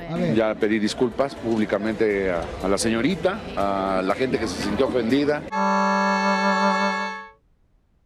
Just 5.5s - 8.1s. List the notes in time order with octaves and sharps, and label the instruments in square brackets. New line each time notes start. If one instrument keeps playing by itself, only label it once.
[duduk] G3 [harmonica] A4 C#5